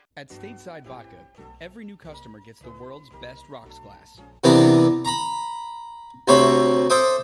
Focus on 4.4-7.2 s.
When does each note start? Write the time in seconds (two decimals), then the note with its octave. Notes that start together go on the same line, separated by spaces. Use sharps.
4.44 C3 E3 B3 D4 A#4
5.05 A#5 B5
6.28 D2 C3 C5 C#5 E5 B5
6.90 A4 C5 E5 D6 D#6